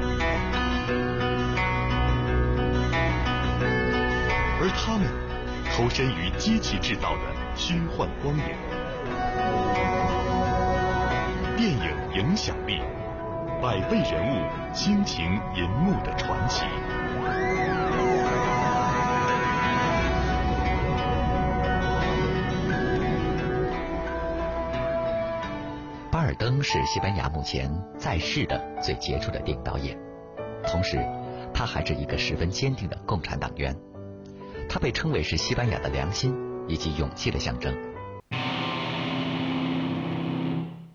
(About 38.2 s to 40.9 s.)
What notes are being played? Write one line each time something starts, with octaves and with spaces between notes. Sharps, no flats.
E2 C3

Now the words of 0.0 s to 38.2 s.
他们投身于机器制造的虚幻光影，电影影响力，百位人物倾情银幕的传奇。巴尔登是西班牙目前在世的最杰出的电影导演，同时他还是一个十分坚定的共产党员。他被称为是西班牙的良心以及勇气的象征，